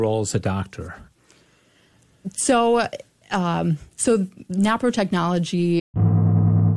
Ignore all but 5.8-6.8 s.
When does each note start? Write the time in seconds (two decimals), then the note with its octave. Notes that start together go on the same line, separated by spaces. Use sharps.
5.96 G#2 E3 F3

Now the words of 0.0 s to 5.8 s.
role as a doctor? So, um, so NAPRO technology